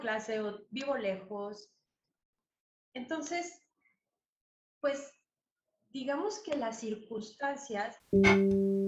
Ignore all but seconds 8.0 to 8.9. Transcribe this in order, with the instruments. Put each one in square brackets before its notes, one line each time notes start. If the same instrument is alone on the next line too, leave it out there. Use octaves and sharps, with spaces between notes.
[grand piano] G3